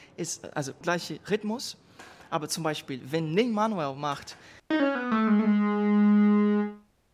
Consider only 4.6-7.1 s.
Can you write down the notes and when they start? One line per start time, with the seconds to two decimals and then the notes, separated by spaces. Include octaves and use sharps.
4.70 D#4
4.80 C#4
4.95 B3
5.11 A3
5.27 G#3
5.39 A3
5.44 G#3